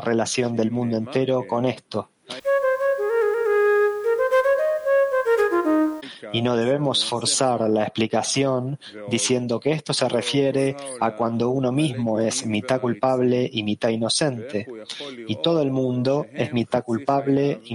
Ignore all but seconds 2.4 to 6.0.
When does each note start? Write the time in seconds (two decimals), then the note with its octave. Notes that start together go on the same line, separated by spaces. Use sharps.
2.45 C#5
2.62 C5
2.80 C#5
2.98 G#4
3.10 A#4
3.22 G#4
3.34 A#4
3.46 G#4
4.04 A#4
4.18 C5
4.31 C5
4.44 C#5
4.58 D#5
4.85 C#5
5.11 C5
5.25 A#4
5.38 G#4
5.51 F4
5.65 D#4